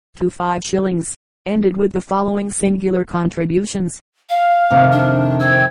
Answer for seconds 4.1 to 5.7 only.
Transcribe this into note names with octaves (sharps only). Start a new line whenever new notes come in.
F5 F6
F2 C3 D#3
D4
C5 G5 E6 G#6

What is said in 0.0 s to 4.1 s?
to 5 shillings, ended with the following singular contributions.